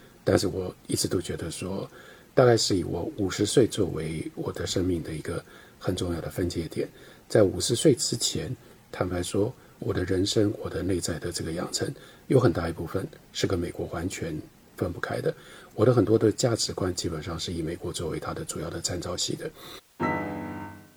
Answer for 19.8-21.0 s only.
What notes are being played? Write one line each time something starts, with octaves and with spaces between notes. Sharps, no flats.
G1 E2 G2 D#4 E6 B6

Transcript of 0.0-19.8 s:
但是我一直都觉得说。大概是以我五十岁作为我的生命的一个很重要的分界点，在五十岁之前，坦白说，我的人生、我的内在的这个养成，有很大一部分是跟美国完全分不开的。我的很多的价值观基本上是以美国作为它的主要的参照系的。